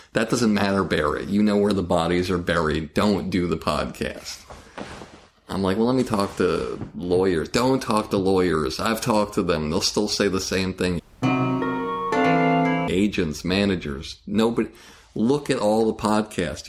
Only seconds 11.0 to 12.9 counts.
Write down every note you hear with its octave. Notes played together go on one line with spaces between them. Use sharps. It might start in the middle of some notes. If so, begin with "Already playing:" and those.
C3 F#3 D#4
A#4 C#6
C4 D4 A4 F5
E3
E4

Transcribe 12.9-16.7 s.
Agents, managers, nobody. Look at all the podcasts.